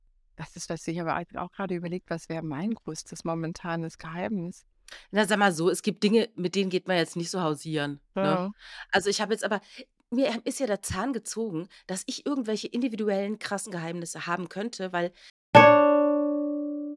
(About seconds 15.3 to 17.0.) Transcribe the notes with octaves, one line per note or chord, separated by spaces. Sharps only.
D4 C#5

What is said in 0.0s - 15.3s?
Das ist, was ich aber auch gerade überlegt, was wäre mein größtes momentanes Geheimnis? Na, sag mal so, es gibt Dinge, mit denen geht man jetzt nicht so hausieren. Ne? Ja. Ne? Also ich habe jetzt aber, mir ist ja der Zahn gezogen, dass ich irgendwelche individuellen krassen Geheimnisse haben könnte, weil